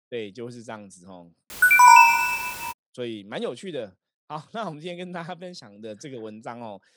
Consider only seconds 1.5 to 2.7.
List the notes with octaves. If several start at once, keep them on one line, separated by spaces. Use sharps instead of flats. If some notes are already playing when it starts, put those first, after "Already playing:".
F#6
D7
B5
A#5
E7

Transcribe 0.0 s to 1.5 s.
对，就是这样子哦，